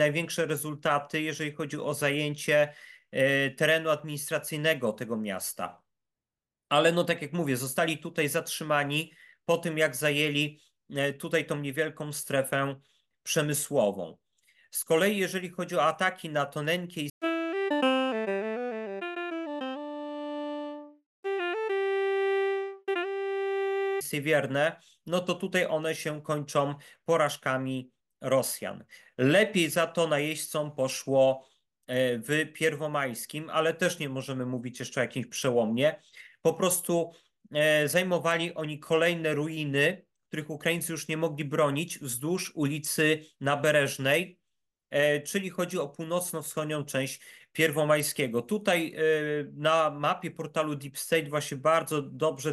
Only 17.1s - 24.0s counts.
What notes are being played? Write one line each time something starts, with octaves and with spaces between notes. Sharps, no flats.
E4
G4
D4
C4
A3
G3
A3
B3
A3
G3
F4
F4
E4
D4
C4
D4
G4
F4
A4
G4
G4
F4
G4